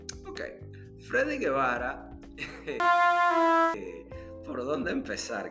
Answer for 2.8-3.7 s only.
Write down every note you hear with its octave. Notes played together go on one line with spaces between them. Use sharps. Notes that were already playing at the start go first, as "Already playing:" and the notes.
Already playing: F4
E4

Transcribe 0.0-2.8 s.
Ok, Freddy Guevara,